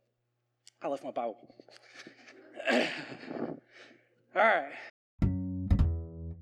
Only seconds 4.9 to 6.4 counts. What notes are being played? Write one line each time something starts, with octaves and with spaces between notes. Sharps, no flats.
F#2
F#2
E2